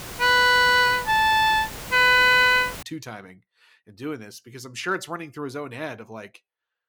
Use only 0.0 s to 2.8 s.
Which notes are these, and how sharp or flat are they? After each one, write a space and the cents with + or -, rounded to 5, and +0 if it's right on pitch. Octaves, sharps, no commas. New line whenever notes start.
B4 +5
A5 -10
B4 +25